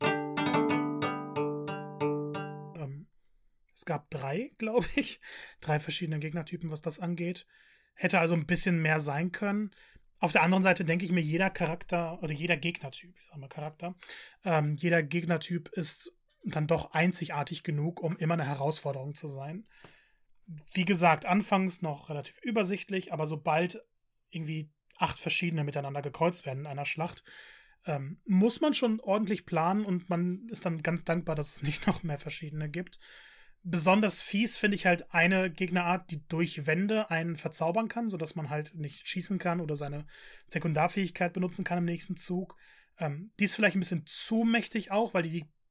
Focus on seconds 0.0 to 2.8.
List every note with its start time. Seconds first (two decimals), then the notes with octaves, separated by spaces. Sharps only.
0.01 D3 D4 G4
0.37 G3 D4
0.46 B3
0.54 A3 D4
0.69 D3 B3
1.02 G3 B3
1.36 D3
1.68 G3
2.01 D3
2.34 G3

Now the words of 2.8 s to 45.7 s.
Ähm, es gab drei, glaube ich. Drei verschiedene Gegnertypen, was das angeht. Hätte also ein bisschen mehr sein können. Auf der anderen Seite denke ich mir, jeder Charakter oder jeder Gegnertyp, ich sag mal Charakter, ähm, jeder Gegnertyp ist dann doch einzigartig genug, um immer eine Herausforderung zu sein. Wie gesagt, anfangs noch relativ übersichtlich, aber sobald irgendwie acht verschiedene miteinander gekreuzt werden in einer Schlacht, ähm, muss man schon ordentlich planen und man ist dann ganz dankbar, dass es nicht noch mehr verschiedene gibt. Besonders fies finde ich halt eine Gegnerart, die durch Wände einen verzaubern kann, sodass man halt nicht schießen kann oder seine Sekundarfähigkeit benutzen kann im nächsten Zug. Ähm, die ist vielleicht ein bisschen zu mächtig auch, weil die die